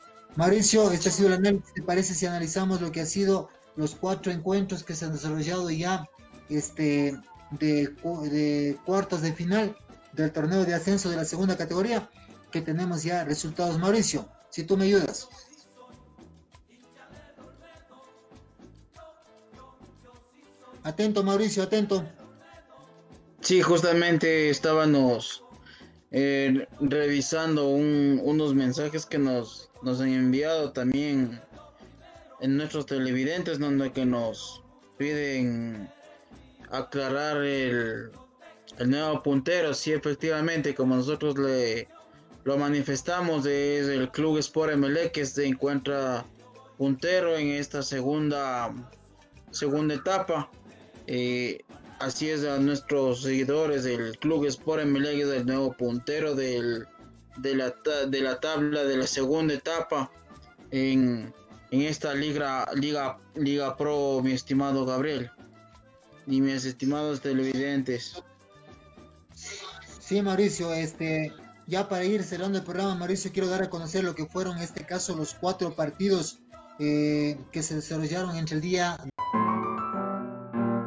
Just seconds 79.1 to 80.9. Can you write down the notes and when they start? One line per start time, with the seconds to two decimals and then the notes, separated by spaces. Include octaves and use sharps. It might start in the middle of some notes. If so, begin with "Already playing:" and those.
79.19 B5
79.33 A2 F#3 C6
79.48 C#6
79.63 D6
79.78 E6
79.93 B2 G3
80.53 A#2 G3